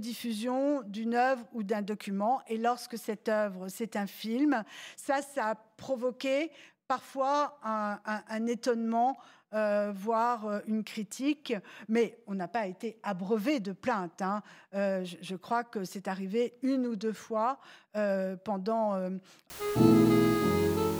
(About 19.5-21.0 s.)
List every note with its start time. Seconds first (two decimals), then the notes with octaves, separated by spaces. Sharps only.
19.60 G#4
19.75 B1 A2 E3 B3 A4
19.93 G#4
20.04 A4
20.09 G#4
20.42 F#2 E3 G#3 C#4
20.76 A4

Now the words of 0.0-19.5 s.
diffusion d'une œuvre ou d'un document. Et lorsque cette œuvre, c'est un film, ça, ça a provoqué parfois un étonnement euh, voire euh, une critique, mais on n'a pas été abreuvé de plaintes. Hein. Euh, je, crois que c'est arrivé une ou deux fois pendant,